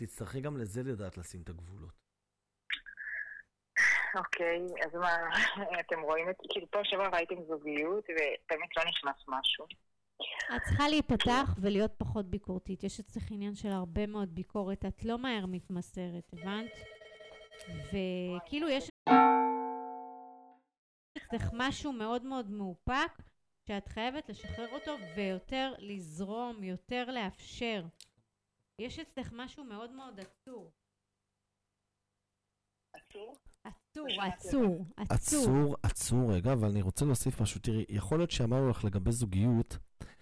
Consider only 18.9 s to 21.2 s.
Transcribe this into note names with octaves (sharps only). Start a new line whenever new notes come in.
C4 A#4 F#5 A5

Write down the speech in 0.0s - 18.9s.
תצטרכי גם לזה לדעת לשים את הגבולות. אוקיי, אז מה, אתם רואים את... כאילו, פה שעבר ראיתם זוגיות, ובאמת לא נכנס משהו. את צריכה להיפתח ולהיות פחות ביקורתית. יש אצלך עניין של הרבה מאוד ביקורת, את לא מהר מתמסרת, הבנת? וכאילו יש